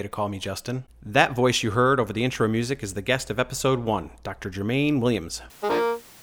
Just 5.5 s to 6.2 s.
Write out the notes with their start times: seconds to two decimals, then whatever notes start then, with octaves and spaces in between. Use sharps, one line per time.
5.63 G#3
5.69 D3 F3 A#3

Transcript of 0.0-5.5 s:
to call me Justin. That voice you heard over the intro music is the guest of episode one, Dr. Jermaine Williams,